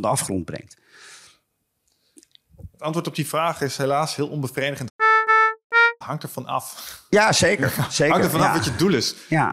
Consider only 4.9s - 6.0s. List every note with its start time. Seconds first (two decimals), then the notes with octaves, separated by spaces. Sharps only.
5.01 A4
5.28 A4
5.74 A#4